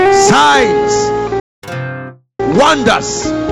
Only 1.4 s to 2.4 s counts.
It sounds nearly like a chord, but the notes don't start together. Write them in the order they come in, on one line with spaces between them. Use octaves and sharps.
G2 F3 C3